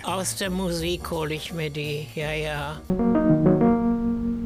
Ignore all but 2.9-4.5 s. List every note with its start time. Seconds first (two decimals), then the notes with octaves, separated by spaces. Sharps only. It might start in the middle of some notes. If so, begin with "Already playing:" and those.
Already playing: F#3
2.99 A#3
3.15 D#4
3.30 D#3
3.46 F#3
3.61 A#3